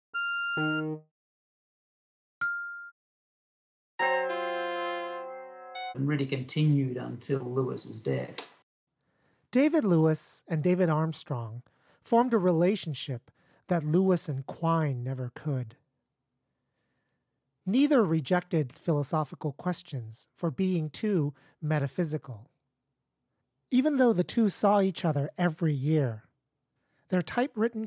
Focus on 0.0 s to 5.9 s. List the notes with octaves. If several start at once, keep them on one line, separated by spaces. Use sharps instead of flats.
F6
D#3
F6
F#3 C4 C5 A#5
F4
F#5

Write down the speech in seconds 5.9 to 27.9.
and really continued until Lewis's death. David Lewis and David Armstrong formed a relationship that Lewis and Quine never could. Neither rejected philosophical questions for being too metaphysical. Even though the two saw each other every year, their typewritten